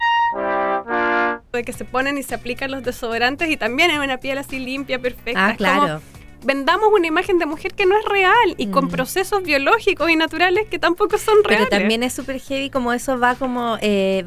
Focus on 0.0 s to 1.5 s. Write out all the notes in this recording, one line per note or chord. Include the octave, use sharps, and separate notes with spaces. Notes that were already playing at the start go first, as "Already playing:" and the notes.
Already playing: A#5
G3 C4 E4 G4
A#3 D4 F4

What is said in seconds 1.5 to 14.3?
de que se ponen y se aplican los desodorantes y también es una piel así limpia, perfecta. Ah, claro vendamos una imagen de mujer que no es real y con mm. procesos biológicos y naturales que tampoco son reales. Pero también es súper heavy como eso va como eh,